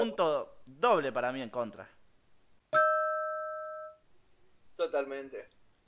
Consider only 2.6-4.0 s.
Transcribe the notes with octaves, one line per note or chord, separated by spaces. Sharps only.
D#5 E6 G6